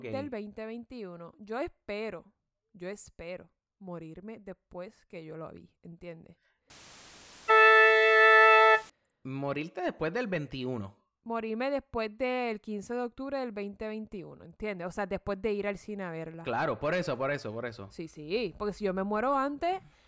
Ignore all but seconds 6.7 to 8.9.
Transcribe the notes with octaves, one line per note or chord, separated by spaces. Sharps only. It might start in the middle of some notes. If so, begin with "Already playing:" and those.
A4 E5 A5